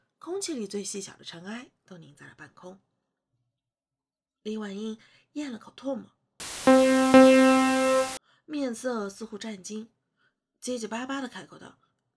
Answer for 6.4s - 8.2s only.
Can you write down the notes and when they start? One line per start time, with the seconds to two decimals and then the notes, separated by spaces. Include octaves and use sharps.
6.67 C4
7.14 C4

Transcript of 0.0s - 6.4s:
空气里最细小的尘埃都凝在了半空。李婉英咽了口唾沫，